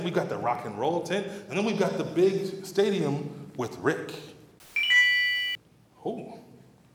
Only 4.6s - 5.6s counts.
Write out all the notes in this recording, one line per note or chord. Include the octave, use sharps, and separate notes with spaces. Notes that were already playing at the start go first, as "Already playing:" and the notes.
D7
F#7
B6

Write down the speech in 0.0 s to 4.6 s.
We've got the rock and roll tent. And then we've got the big stadium with Rick.